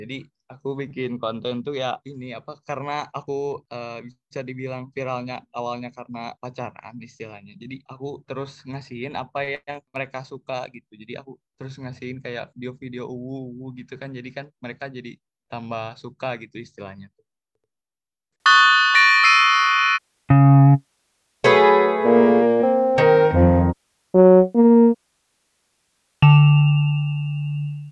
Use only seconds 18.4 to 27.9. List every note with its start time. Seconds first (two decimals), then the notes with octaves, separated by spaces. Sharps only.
18.46 C#6 D#6 F#6 A6 G7
18.94 C#6 A6 A#6 D7
19.24 E6 C7 D#7
20.30 C#3
21.44 F#3 A3 G#4 B4
22.05 A#2 A#3
22.63 C4
22.98 D#3 A#4
23.35 F2 F3
24.15 F#3
24.55 A#3
26.22 D3 E7 F7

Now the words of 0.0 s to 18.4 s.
Jadi aku bikin konten tuh ya ini apa karena aku uh, bisa dibilang viralnya awalnya karena pacaran istilahnya. Jadi aku terus ngasihin apa yang mereka suka gitu. Jadi aku terus ngasihin kayak video-video uwu gitu kan. Jadi kan mereka jadi tambah suka gitu istilahnya tuh.